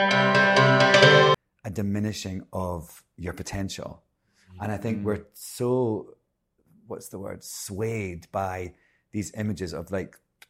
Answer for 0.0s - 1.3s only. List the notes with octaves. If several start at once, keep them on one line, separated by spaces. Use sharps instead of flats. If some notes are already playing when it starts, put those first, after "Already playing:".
Already playing: G3 B4
C3
G3
C3
G3
D5
D3 C5